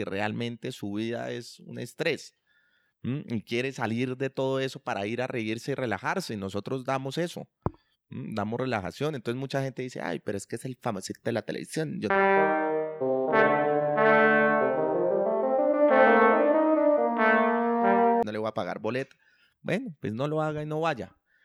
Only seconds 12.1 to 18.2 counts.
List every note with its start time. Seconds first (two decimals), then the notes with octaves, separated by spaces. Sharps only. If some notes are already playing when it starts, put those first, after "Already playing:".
Already playing: G3
12.37 D#3
13.00 C3
13.27 D#3
13.32 D3 A3
13.49 D3
13.65 D3
13.81 D3
13.97 D3 A3
14.19 D3
14.40 D3
14.61 C3
14.77 D#3
14.93 F3
15.10 G3
15.25 A3
15.42 C4
15.58 D4
15.73 D4
15.90 A3 C4
16.06 A#3
16.22 C4
16.33 D#4
16.39 D4
16.54 D#4
16.76 D4
16.98 A#3
17.18 A3
17.83 G3